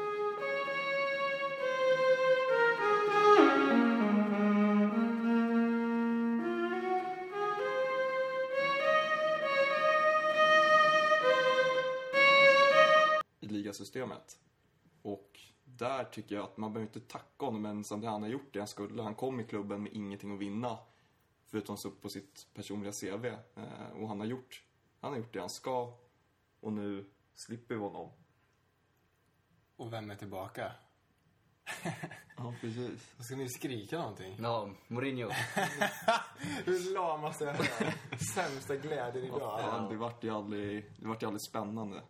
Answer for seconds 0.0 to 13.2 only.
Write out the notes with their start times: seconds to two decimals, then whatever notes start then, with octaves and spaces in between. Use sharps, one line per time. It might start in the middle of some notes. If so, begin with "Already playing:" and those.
Already playing: G#4
0.40 C#5
0.70 C#5
1.60 C5
2.50 A#4
2.81 G#4
3.10 G#4
3.40 C#4
3.71 A#3
4.00 G#3
4.31 G#3
4.92 A#3
5.22 A#3
5.52 A#3
6.42 F4
6.72 F#4
7.02 F#4
7.32 G#4
7.62 C5
8.53 C#5
8.82 D#5
9.43 C#5
9.74 D#5
10.34 D#5
11.23 C5
12.14 C#5
12.74 D#5